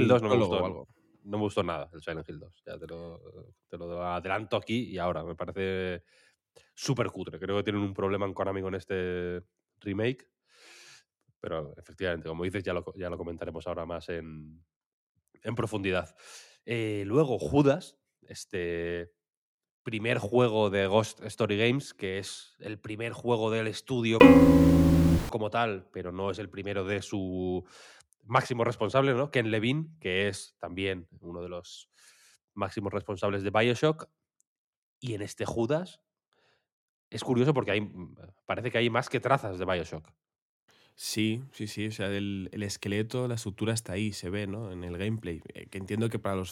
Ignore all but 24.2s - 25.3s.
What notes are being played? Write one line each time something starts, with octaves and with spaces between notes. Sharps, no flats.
E2 C4 C#4 B4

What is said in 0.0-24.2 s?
Hill 2 no me gustó. algo". No me gustó nada el Silent Hill 2. Ya te lo, te lo adelanto aquí y ahora. Me parece súper cutre. Creo que tienen un problema en Konami con este remake. Pero efectivamente, como dices, ya lo, ya lo comentaremos ahora más en, en profundidad. Eh, luego, Judas, este primer juego de Ghost Story Games, que es el primer juego del estudio